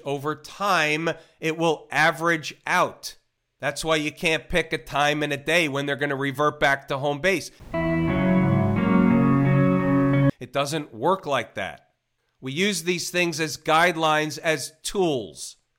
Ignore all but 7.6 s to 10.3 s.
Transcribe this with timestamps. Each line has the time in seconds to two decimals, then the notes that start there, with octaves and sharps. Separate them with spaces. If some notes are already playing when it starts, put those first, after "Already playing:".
7.73 E2 E4
8.08 C#3 F#3 C#4
8.42 G#2
8.76 F#3 A#3 C#4
9.10 C#3
9.45 F#3 C#4
9.79 C#3
10.13 C#4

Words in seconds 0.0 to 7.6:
Over time, it will average out. That's why you can't pick a time in a day when they're going to revert back to home base.